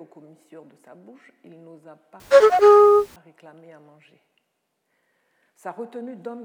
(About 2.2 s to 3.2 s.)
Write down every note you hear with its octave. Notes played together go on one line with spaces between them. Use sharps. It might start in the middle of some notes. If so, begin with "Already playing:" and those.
C#5
A4
F#5
G#4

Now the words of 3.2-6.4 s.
réclamer à manger. Sa retenue d'homme